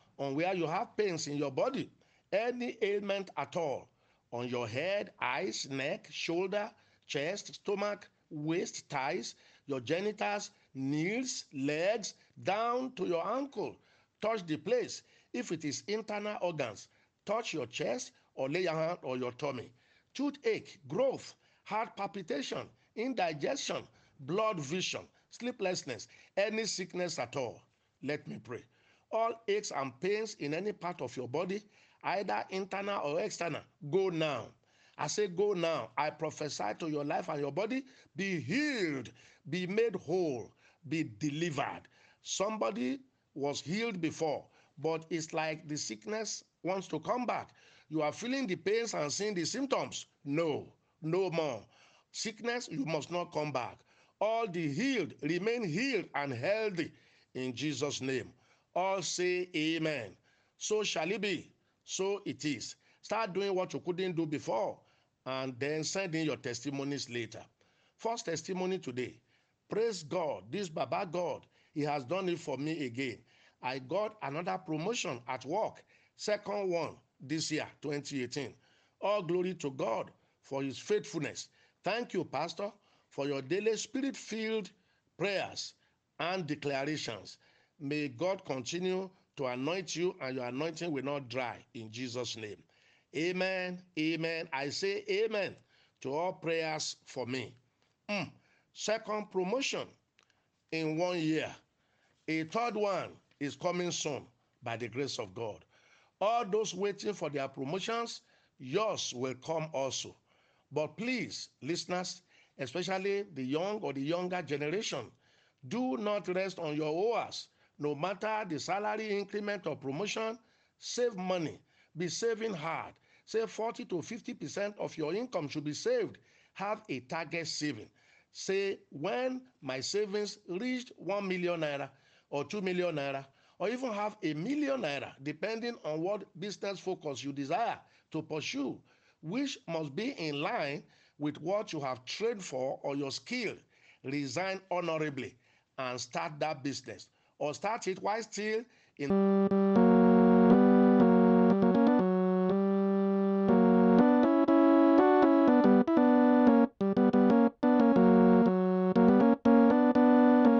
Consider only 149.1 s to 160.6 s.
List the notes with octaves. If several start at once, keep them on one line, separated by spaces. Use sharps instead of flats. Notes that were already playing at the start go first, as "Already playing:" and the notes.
Already playing: G3
G3
F#3 A#3
G3 B3
F#3 A#3
G3
F#3 A#3
A#3 C#4
B3 D4
F#3
G3
F#3 A#3
B3 D4
C#4 E4
C#4 E4
D4 F#4
C#4 E4
B3 D4
G3 B3
E4
B3 D4
A#3 C#4
G3
G3 B3
G3 B3
A#3 C#4
B3 D4
A#3 C#4
F#3 A#3
F#3
F#3 A#3
G3 B3
A#3 C#4
A#3 C#4
B3 D4
B3 D4
A#3 C#4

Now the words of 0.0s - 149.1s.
on where you have pains in your body, any ailment at all, on your head, eyes, neck, shoulder, chest, stomach, waist, thighs, your genitals, knees, legs, down to your ankle. Touch the place. If it is internal organs, touch your chest or lay your hand on your tummy. Toothache, growth, heart palpitation, indigestion, blood vision, sleeplessness, any sickness at all. Let me pray all aches and pains in any part of your body, either internal or external, go now. I say, go now. I prophesy to your life and your body be healed, be made whole, be delivered. Somebody was healed before, but it's like the sickness wants to come back. You are feeling the pains and seeing the symptoms. No, no more. Sickness, you must not come back. All the healed remain healed and healthy in Jesus' name. All say amen. So shall it be. So it is. Start doing what you couldn't do before and then send in your testimonies later. First testimony today. Praise God. This Baba God, He has done it for me again. I got another promotion at work. Second one this year, 2018. All glory to God for His faithfulness. Thank you, Pastor, for your daily spirit filled prayers and declarations. May God continue to anoint you and your anointing will not dry in Jesus' name. Amen. Amen. I say amen to all prayers for me. Mm. Second promotion in one year. A third one is coming soon by the grace of God. All those waiting for their promotions, yours will come also. But please, listeners, especially the young or the younger generation, do not rest on your oars no matter the salary increment or promotion, save money. Be saving hard. Say 40 to 50% of your income should be saved. Have a target saving. Say, when my savings reached 1 million naira or 2 million naira, or even have a million naira, depending on what business focus you desire to pursue, which must be in line with what you have trained for or your skill. Resign honorably and start that business or start it while still in